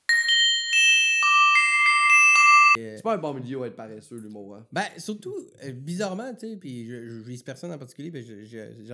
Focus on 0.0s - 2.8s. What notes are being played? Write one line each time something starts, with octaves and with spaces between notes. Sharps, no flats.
A#6
G7
E7
D6
C7
C7
E7
D6